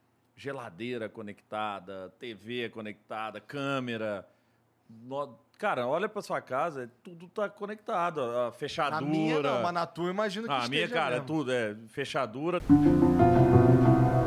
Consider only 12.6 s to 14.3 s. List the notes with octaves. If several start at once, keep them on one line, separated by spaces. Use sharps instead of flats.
D3
F2
F2
B2 F4
C2
B2
C3
C2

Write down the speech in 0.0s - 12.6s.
Geladeira conectada, TV conectada, câmera. No- Cara, olha para sua casa, é- tudo tá conectado, a Na fechadura. minha não, mas na tua eu imagino que Ah, a minha, cara, é mesmo. tudo é fechadura.